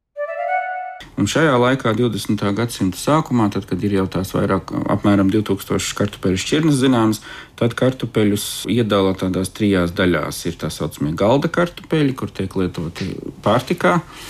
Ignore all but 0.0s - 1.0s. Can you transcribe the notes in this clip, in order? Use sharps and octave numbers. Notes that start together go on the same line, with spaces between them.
D5
E5
F5
F#5